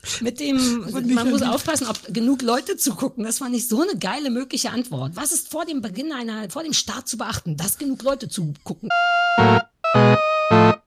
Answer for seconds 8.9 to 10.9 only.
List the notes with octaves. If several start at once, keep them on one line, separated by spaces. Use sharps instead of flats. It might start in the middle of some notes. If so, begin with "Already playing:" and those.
Already playing: F5
A2 F#3 A#3
E5
B2 G#3 D#5
A2 F3 A3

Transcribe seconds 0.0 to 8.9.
Mit dem, man muss aufpassen, ob genug Leute zugucken. Das fand ich so eine geile mögliche Antwort. Was ist vor dem Beginn einer, vor dem Start zu beachten, dass genug Leute zugucken?